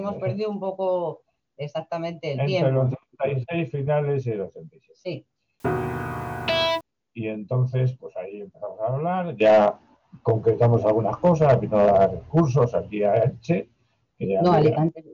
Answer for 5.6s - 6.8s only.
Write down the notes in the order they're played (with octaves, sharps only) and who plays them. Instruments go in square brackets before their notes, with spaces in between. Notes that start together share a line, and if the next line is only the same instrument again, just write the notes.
[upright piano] G1 D#2 B2
[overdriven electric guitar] E4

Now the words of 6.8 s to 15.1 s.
Y entonces, pues ahí empezamos a hablar, ya concretamos algunas cosas, vino a dar cursos aquí a Elche. Que ya no, Alicante,